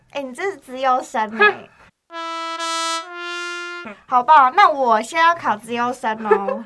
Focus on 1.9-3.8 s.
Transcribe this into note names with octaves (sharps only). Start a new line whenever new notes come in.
E4
E4
F4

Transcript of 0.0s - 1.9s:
哎、你这是资优生哎，